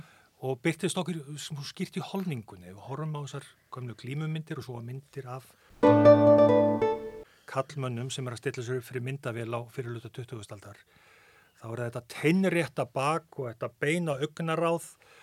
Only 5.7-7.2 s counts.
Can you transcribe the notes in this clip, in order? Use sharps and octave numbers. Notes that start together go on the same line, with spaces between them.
A2 A3 D4 B4
D5
D5
D5
B4
A4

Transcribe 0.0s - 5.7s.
og byrtist okkur skýrt í holningunni. Við horfum á þessar komlu glímumyndir og svo myndir af